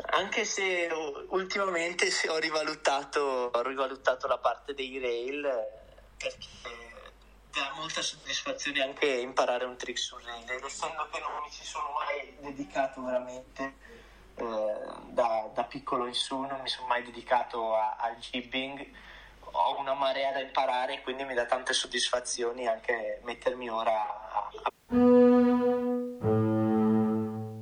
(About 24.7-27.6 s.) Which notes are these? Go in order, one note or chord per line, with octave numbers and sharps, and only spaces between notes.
B3
A2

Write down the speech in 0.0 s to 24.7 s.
Anche se ultimamente ho rivalutato, ho rivalutato la parte dei rail perché dà molta soddisfazione anche imparare un trick sul rail. Ed essendo che non mi ci sono mai dedicato veramente eh, da, da, piccolo in su, non mi sono mai dedicato al jibbing ho una marea da imparare quindi mi dà tante soddisfazioni anche mettermi ora a, a